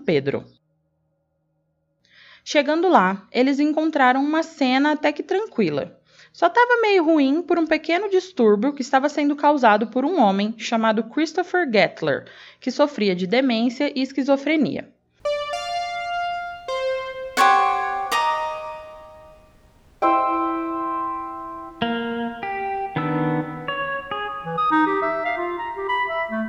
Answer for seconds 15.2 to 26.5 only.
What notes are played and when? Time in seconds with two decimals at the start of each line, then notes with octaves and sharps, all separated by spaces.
15.25 D5
15.53 F5
16.68 C5
17.37 G4 C5 C#5 F#5
18.12 D#5 A#5 D6
20.02 E4 C5 E5 G5
21.82 A#3
22.43 G4
22.96 D#3 B3 D4 E6
23.68 C#5
24.11 G#4
24.45 E3
24.58 D#6
24.72 D#4
24.87 G4
25.02 E5
25.25 F5
25.37 F4
25.59 A#5
25.76 G4
25.89 B5
26.09 E5
26.31 A3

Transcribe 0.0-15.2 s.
Pedro. Chegando lá, eles encontraram uma cena até que tranquila. Só estava meio ruim por um pequeno distúrbio que estava sendo causado por um homem chamado Christopher Gettler, que sofria de demência e esquizofrenia.